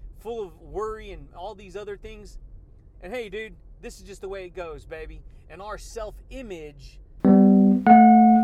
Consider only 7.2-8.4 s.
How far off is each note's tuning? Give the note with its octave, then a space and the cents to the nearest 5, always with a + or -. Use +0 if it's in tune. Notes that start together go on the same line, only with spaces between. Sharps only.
G3 +0 B3 +35
A3 +5 F#5 -30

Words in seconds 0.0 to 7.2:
full of worry and all these other things. And hey, dude, this is just the way it goes, baby. And our self-image